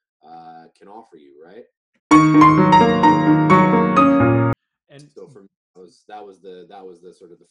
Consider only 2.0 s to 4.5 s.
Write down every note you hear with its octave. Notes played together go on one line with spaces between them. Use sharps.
D#3 C#6
D#3
C6
F#3
A#5
A#3
D#3 A#5
D#3
F#3 C#6
A#3
C#4 D#6
A#2